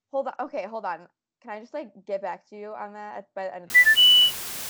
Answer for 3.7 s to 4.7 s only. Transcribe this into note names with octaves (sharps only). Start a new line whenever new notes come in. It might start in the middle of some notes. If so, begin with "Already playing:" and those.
B6
A6
F#7